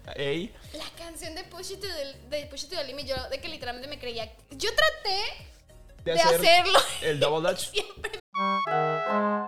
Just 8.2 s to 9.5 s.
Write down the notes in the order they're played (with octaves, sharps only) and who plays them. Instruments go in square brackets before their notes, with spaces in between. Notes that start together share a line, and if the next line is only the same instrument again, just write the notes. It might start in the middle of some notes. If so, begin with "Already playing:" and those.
[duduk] G3 [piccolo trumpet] C#6
[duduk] D#3 [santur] G#4 F#5 [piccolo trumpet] E5
[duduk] G#3 [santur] C5 A5 C6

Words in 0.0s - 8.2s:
Ey, La canción de Push It to the, de Push It to the Limit, yo de que literalmente me creía. Yo traté de, de hacer hacerlo. el double dutch. Siempre